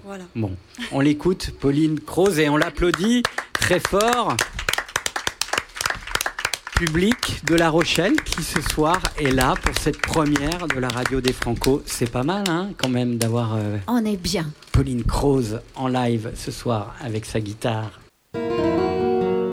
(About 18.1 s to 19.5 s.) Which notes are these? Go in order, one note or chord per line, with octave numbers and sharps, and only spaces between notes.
A#3 E4
F4
F2 D#4
E4
A#3 F#4
A#3
F#3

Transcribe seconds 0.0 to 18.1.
Voilà. Bon, on l'écoute, Pauline Croze, et on l'applaudit très fort. Public de La Rochelle qui ce soir est là pour cette première de la radio des Franco. C'est pas mal, hein, quand même, d'avoir. euh, On est bien. Pauline Croze en live ce soir avec sa guitare.